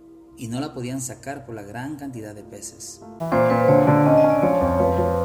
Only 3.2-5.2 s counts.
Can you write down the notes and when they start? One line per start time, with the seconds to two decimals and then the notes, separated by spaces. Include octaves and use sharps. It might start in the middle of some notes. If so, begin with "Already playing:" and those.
Already playing: E3
3.32 A#2 C5
3.50 A#2 B4
3.60 C5
3.68 D3 C#5
3.87 D3 D5
4.06 C#4 D#5
4.18 D#5
4.24 C#4
4.30 D5
4.43 F3 C#5
4.55 C#5
4.61 F2
4.67 C#5
4.80 F3 B4
4.98 F3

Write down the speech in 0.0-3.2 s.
y no la podían sacar por la gran cantidad de peces.